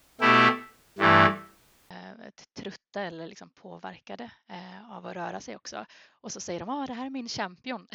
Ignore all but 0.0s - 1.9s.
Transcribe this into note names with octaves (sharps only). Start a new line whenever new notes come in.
B2 A3 E4 G4
G2 E3 A3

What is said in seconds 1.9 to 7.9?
trötta eller liksom påverkade eh, av att röra sig också. Och så säger de att ah, det här är min champion.